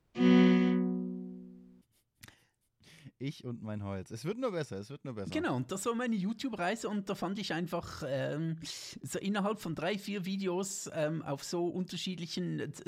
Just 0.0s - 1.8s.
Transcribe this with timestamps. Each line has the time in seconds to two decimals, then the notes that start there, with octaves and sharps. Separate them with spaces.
0.18 F#3 B3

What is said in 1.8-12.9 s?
Ich und mein Holz. Es wird nur besser, es wird nur besser. Genau, und das war meine YouTube-Reise und da fand ich einfach ähm, so innerhalb von drei, vier Videos ähm, auf so unterschiedlichen äh,